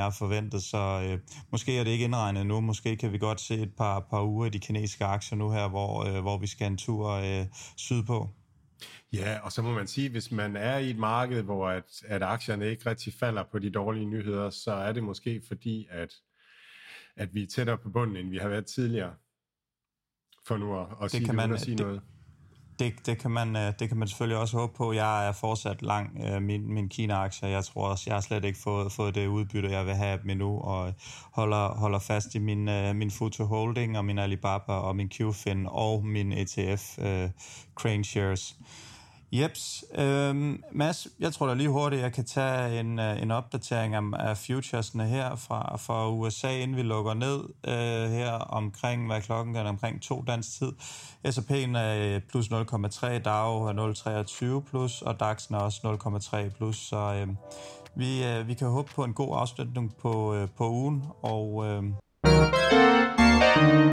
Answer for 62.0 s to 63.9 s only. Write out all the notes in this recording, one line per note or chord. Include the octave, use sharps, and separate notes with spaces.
C#2 D#3 F#3 A#4 F6 D7
C5 E5 G#6
A#3 C4 A4 C5 F#5
D2 A#3 A5 C#6 C7
C5 D5 D#5 F#5 G#5 A#5
D3 D#3 D#4 D#5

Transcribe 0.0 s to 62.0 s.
jeg har forventet, så øh, måske er det ikke indregnet nu. Måske kan vi godt se et par, par uger i de kinesiske aktier nu her, hvor, øh, hvor vi skal en tur øh, sydpå. Ja, og så må man sige, hvis man er i et marked, hvor at, at aktierne ikke rigtig falder på de dårlige nyheder, så er det måske fordi, at, at vi er tættere på bunden, end vi har været tidligere. For nu at, at det sige, kan man, at sige det, noget. Det, det, kan man, øh, det kan man selvfølgelig også håbe på. Jeg er fortsat lang øh, min, min Kina-aktier. Jeg tror også, jeg har slet ikke fået, fået det udbytte, jeg vil have med nu, og holder, holder fast i min, øh, min Futu Holding og min Alibaba og min QFIN og min ETF Crane Shares. Jeps. Øhm, Mads, jeg tror da lige hurtigt, jeg kan tage en, øh, en opdatering af, af futuresne her fra, fra USA, inden vi lukker ned øh, her omkring, hvad klokken er, omkring to dansk tid. S&P'en er øh, plus 0,3, Dow er 0,23 plus, og DAX'en er også 0,3 plus, så øh, vi, øh, vi kan håbe på en god afslutning på, øh, på ugen, og øh,